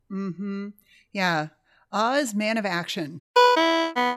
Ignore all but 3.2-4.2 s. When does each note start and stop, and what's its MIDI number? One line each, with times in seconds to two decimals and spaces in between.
3.36 3.52 71
3.57 3.87 64
3.96 4.11 59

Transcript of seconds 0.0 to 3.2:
Mm-hmm. Yeah. Oz, man of action.